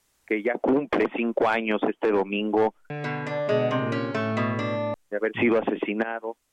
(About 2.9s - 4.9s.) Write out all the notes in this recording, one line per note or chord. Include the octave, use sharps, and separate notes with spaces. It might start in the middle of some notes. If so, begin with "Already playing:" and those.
Already playing: D3
B2
D4
B2 G#3
C3
A#2
C#4
A2 A3
B2
D4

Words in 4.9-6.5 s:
de haber sido asesinado,